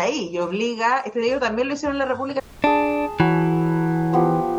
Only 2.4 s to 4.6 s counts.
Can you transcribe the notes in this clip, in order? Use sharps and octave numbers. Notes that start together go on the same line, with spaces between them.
D4 G#4 A5
E3 F#3
F3 B3 G4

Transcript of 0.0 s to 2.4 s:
ahí y obliga, este libro también lo hicieron en la República